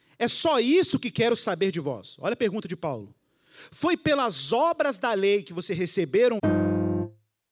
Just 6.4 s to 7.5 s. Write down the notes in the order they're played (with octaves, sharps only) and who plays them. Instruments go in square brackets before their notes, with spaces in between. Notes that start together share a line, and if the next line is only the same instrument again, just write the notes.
[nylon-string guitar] G2 F3 D#4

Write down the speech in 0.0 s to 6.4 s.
É só isso que quero saber de vós. Olha a pergunta de Paulo. Foi pelas obras da lei que você receberam